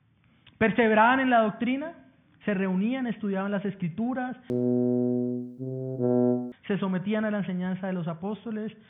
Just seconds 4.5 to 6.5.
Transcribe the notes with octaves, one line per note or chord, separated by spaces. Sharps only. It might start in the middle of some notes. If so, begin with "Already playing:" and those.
Already playing: B2
C3
B2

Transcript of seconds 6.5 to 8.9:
se sometían a la enseñanza de los apóstoles.